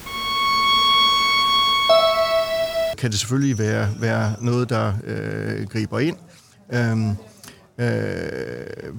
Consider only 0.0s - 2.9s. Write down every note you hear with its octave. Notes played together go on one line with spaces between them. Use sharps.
C#6
E5